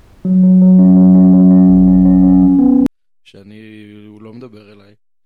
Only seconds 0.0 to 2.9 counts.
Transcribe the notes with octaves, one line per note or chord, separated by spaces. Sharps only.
F#3
F#3
F#3
C#4
F#3
C#4
F#3
C#4
A1
C#4
C#4
C#4
F3
B3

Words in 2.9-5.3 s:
שאני, הוא לא מדבר אליי,